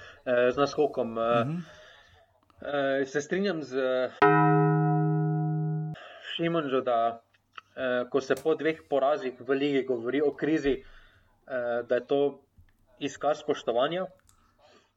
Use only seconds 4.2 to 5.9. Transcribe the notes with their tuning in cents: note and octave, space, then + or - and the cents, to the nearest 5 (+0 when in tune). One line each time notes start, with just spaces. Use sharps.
D#3 +0 D#4 +0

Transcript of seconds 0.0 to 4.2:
eh, z naskokom. Eh, uh -huh. eh, se strinjam z